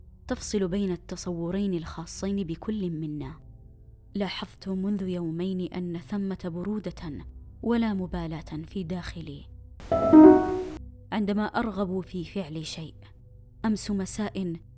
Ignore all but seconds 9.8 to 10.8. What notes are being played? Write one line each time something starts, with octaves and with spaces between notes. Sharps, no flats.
E5
E5
D#4
F#4